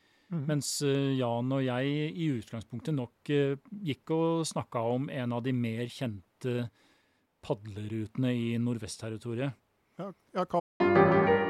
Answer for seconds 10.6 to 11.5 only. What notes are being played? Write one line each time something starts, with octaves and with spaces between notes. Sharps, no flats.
G2 F4
A1 G4
G2 G4
A#4